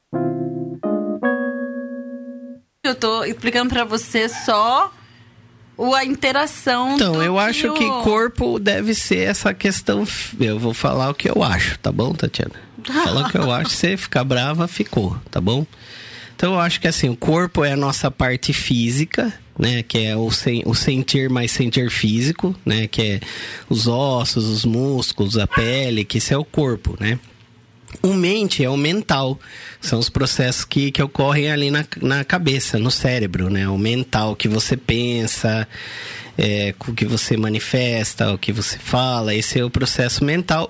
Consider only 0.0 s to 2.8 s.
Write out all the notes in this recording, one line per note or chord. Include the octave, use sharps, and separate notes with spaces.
B2 D#3 C4 E4 F4
G#3 A3 D4 F4 D#5
A#3 B3 C#5 G#6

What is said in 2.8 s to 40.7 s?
Eu tô explicando para você só o, a interação. Então, eu que acho o... que corpo deve ser essa questão. Eu vou falar o que eu acho, tá bom, Tatiana? Falar o que eu acho, você ficar brava, ficou, tá bom? Então eu acho que assim, o corpo é a nossa parte física, né? Que é o, sen o sentir mais sentir físico, né? Que é os ossos, os músculos, a pele, que isso é o corpo, né? O mente é o mental, são os processos que, que ocorrem ali na, na cabeça, no cérebro, né? O mental que você pensa, é, o que você manifesta, o que você fala, esse é o processo mental.